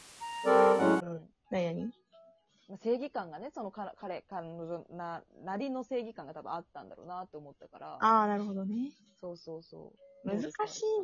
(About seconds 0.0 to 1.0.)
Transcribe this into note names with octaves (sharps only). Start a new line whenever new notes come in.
A#5
G3 C4 A4 A#4 D5
A2 F#3 G#3 C#4 F#5